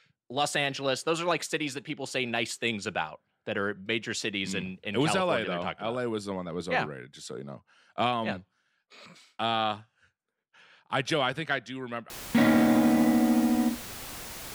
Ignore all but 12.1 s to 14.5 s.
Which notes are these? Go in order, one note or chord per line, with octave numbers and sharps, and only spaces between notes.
A#3 B3 C#4 D#4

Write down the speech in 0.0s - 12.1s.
Los Angeles, those are like cities that people say nice things about that are major cities in in Mm. it was California LA though. about. LA was the one that was Yeah. overrated. Just so you know. Um, uh, I Joe, I think I do remember.